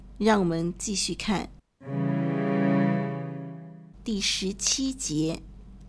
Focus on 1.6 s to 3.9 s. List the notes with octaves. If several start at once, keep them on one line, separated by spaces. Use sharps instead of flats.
C#3 E3 G3